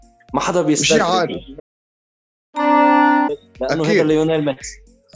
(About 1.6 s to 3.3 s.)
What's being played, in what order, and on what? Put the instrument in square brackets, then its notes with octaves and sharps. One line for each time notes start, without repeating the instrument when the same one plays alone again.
[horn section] C4 D4 [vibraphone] A#5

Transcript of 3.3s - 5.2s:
لأنه هذا ليونيل ميسي.